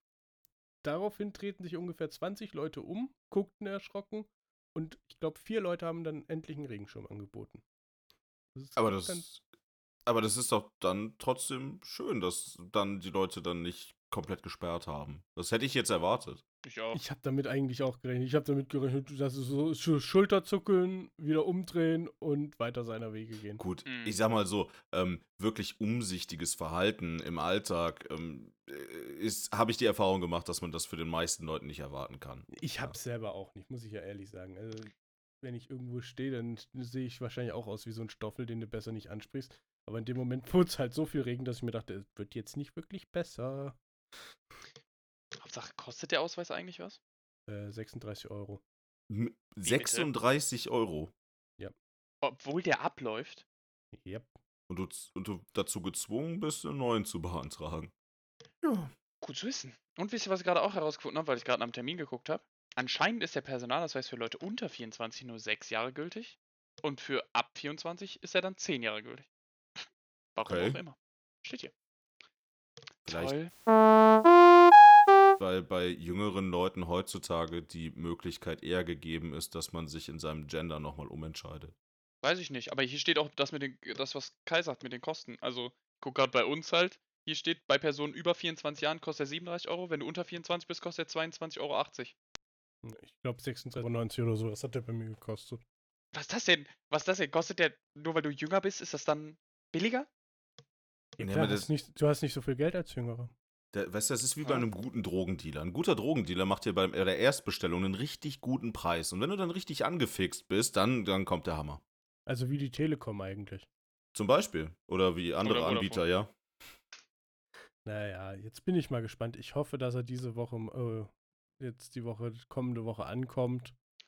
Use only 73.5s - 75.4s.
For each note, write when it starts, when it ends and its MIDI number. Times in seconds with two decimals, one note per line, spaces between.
73.68 74.18 57
74.25 74.70 65
74.72 75.01 80
75.07 75.32 67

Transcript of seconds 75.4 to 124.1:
weil bei jüngeren Leuten heutzutage die Möglichkeit eher gegeben ist, dass man sich in seinem Gender nochmal umentscheidet. Weiß ich nicht. Aber hier steht auch das mit den, das, was Kai sagt mit den Kosten. Also, ich guck gerade bei uns halt. Hier steht, bei Personen über 24 Jahren kostet er 37 Euro. Wenn du unter 24 bist, kostet er 22,80 Euro. Ich glaube 26,90 Euro oder so. Das hat der bei mir gekostet. Was ist das denn? Was ist das denn? Kostet der, nur weil du jünger bist, ist das dann billiger? Ja, Nee, klar, aber hast das- nicht, du hast nicht so viel Geld als Jüngerer. Der, weißt du, das ist wie Ja. bei einem guten Drogendealer. Ein guter Drogendealer macht dir bei der Erstbestellung einen richtig guten Preis. Und wenn du dann richtig angefixt bist, dann, dann kommt der Hammer. Also wie die Telekom eigentlich. Zum Beispiel. Oder wie andere Oder Anbieter, ja. Naja, jetzt bin ich mal gespannt. Ich hoffe, dass er diese Woche, äh, jetzt die Woche, kommende Woche ankommt.